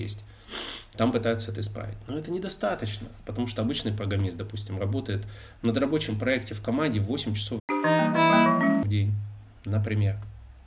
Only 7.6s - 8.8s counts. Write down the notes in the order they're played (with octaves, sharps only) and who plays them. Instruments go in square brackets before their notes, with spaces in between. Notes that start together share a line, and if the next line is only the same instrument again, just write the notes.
[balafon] D4 G4 C5
[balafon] E3 [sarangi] D#4
[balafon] G3 A#3
[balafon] E3 [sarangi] E4
[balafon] G3 A#3
F3
G#3 C#4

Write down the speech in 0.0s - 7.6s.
есть, там пытаются это исправить. Но это недостаточно, потому что обычный программист, допустим, работает над рабочим проекте в команде 8 часов